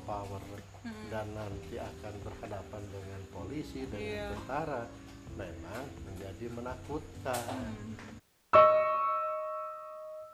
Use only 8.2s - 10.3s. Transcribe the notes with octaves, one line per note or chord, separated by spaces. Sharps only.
D#5 C#6 E6